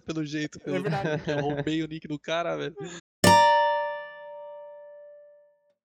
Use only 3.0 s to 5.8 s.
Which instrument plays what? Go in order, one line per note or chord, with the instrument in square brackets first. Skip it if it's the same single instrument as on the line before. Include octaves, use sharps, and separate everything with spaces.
[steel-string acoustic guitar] D5 A#5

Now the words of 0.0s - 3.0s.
Pelo jeito. Pelo... É verdade. Eu roubei o nick do cara, velho.